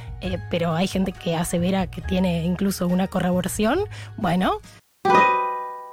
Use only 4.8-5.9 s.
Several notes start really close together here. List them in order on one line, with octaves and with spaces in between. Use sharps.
G4 B4 D#5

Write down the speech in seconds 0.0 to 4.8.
eh, pero hay gente que asevera que tiene incluso una corroboración, bueno,